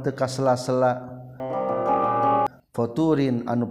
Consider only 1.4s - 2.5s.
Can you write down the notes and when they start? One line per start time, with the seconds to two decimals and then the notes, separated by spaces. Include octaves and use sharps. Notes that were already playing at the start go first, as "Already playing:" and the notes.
Already playing: C3
1.50 D#3 G3
1.69 A#2
1.86 G3 C#4 G#4
2.04 A#2
2.22 G3 C#4 G#4